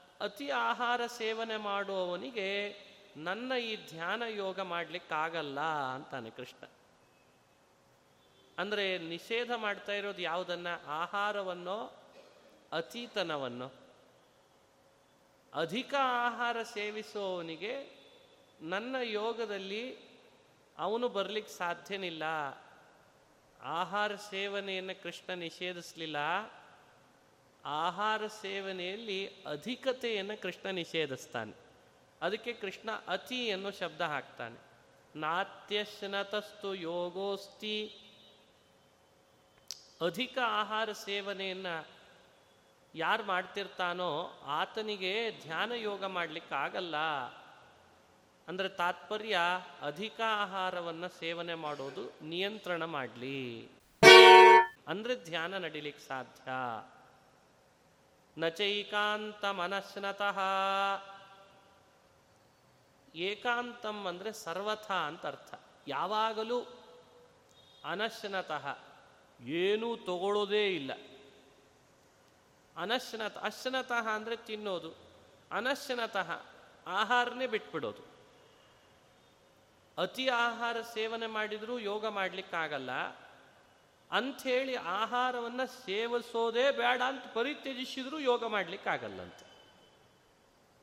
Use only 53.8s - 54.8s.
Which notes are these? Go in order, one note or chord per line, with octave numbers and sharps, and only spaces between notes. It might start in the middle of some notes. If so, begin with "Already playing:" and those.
A3 F#4 A#4